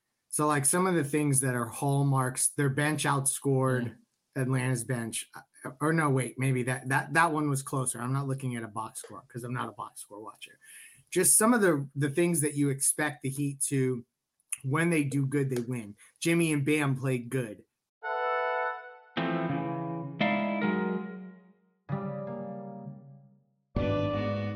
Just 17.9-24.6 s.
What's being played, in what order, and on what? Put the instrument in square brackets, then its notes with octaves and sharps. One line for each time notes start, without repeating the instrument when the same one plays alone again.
[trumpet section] A4 B4 E5 [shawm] F#5
[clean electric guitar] E3 F3 A3 C4
C#3 E3
G#3 D#4 E4 D5 F5
F#3 G#3 A#4
[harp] C#3 G3
A#3
[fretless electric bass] G#1 G2 B2 [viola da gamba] D4 B4 [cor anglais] D5
[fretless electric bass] G#2 [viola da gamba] G#3 B3 F#4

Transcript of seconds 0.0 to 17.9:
So, like some of the things that are hallmarks, their bench outscored mm. Atlanta's bench or no, wait, maybe that that that one was closer. I'm not looking at a box score because I'm not a box score watcher. Just some of the the things that you expect the Heat to when they do good, they win. Jimmy and Bam played good.